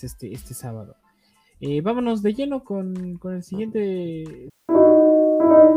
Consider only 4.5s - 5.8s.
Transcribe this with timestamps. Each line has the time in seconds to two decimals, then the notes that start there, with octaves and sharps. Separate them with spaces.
4.69 E4
4.74 D#4 F#4
5.40 E4
5.50 D#4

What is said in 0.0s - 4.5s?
este, este sábado. Eh, vámonos de lleno con, con, el siguiente